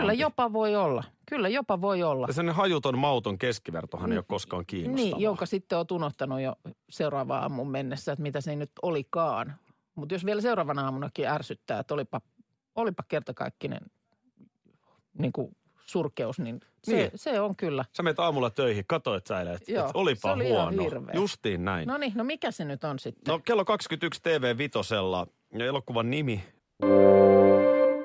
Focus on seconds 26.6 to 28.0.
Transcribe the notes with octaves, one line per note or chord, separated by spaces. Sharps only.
G2 D4 C5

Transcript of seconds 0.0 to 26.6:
Kyllä jopa voi olla. Kyllä jopa voi olla. Ja sellainen hajuton, mauton keskivertohan ei ole koskaan kiinnostavaa. Niin, jonka sitten oot unohtanut jo seuraavaan aamun mennessä, että mitä se nyt olikaan. Mutta jos vielä seuraavana aamunakin ärsyttää, että olipa, olipa kertakaikkinen niin kuin surkeus, niin se, Niin. se on kyllä. Sä menet aamulla töihin, katoit sä eilen, että et olipa se oli huono. Justiin näin. No niin, no mikä se nyt on sitten? No kello 21 TV Vitosella ja elokuvan nimi